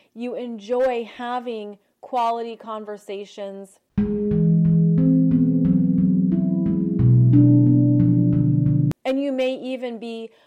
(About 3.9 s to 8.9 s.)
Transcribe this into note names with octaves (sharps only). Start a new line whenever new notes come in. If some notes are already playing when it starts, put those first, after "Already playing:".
G#3
E3
E3
C4
B3
F#3
F#3
E4
G#3
B2
D4
B3
F3
D3
D3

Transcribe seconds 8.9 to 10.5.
And you may even be